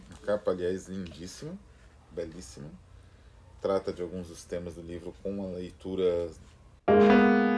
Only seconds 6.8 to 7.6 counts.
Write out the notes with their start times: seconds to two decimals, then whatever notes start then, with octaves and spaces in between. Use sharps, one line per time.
6.88 G#3 A#3
7.10 B3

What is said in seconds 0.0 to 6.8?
A capa, aliás, lindíssima, belíssima trata de alguns dos temas do livro com uma leitura